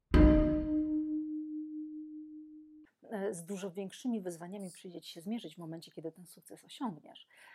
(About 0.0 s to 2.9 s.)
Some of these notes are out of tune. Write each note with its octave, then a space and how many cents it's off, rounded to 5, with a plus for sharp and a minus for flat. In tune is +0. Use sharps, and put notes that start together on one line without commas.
D#4 -25